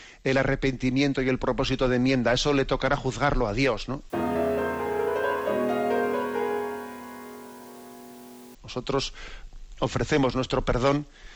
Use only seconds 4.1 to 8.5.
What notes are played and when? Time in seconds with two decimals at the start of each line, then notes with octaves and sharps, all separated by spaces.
4.13 E2 C#3 F3 G#3 D#5 F5
4.34 D5 E5
4.47 C#5
4.57 A#4 C5
4.79 G#4 A#4
4.90 A4
4.99 A#4
5.07 B4
5.16 C5
5.23 B4 C#5
5.46 B2 G#3 C#5 D#5
5.69 D#5 F5
5.90 A#4 C5
6.13 B4 C#5
6.35 G#4 A#4